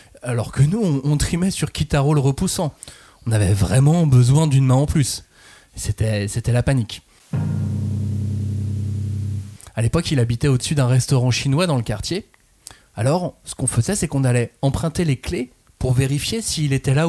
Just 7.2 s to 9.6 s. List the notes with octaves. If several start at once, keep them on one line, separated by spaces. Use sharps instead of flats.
G2 C3 D#3 G#3